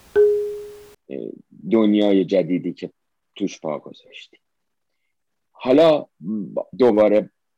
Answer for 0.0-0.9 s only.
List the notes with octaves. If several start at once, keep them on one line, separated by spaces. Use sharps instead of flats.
G#4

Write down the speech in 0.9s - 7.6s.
دنیای جدیدی که توش پا گذاشتی. حالا دوباره